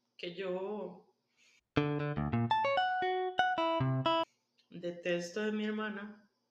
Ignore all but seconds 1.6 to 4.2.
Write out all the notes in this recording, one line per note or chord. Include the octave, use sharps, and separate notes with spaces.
D3
D3
D2
A#2
A5
C#5
F#5
F#4
F#5
E4
C3
E4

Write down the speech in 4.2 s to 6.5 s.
detesto de mi hermana,